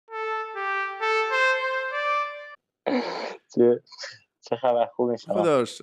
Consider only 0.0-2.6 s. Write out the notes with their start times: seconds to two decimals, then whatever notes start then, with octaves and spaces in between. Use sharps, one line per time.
0.10 A4
0.56 G4
1.01 A4
1.32 C5
1.62 C5
1.93 D5